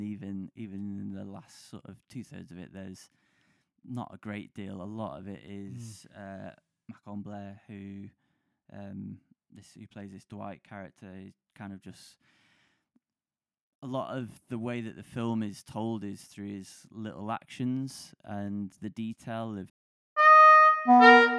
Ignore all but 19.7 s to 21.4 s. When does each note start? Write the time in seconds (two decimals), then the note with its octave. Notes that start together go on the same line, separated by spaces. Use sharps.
20.18 D#5
20.88 B3
21.01 A#4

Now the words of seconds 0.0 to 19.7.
even even in the last sort of two thirds of it, there's not a great deal. A lot of it is uh, Macon Blair, who um, this who plays this Dwight character, is kind of just a lot of the way that the film is told is through his little actions and the detail of